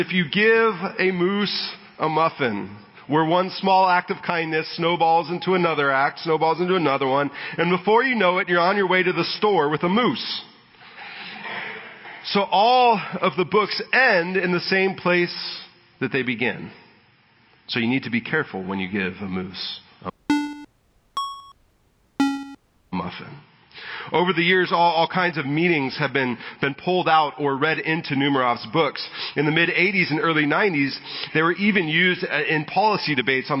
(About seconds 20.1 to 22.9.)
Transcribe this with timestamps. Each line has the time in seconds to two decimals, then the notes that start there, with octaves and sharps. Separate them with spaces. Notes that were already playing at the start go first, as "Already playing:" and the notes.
20.30 D4
21.17 C#6
22.20 C#4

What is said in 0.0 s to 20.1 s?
If you give a moose a muffin, where one small act of kindness snowballs into another act, snowballs into another one, and before you know it, you're on your way to the store with a moose. So all of the books end in the same place that they begin. So you need to be careful when you give a moose a